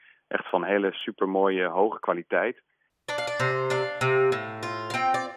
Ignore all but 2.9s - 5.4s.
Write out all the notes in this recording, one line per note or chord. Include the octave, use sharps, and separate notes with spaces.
D4 D5
F5
D5
C3 C5
D4 F5
C3
A2
F4
F5
C4 G5
D5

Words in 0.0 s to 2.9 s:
Echt van hele supermooie, hoge kwaliteit.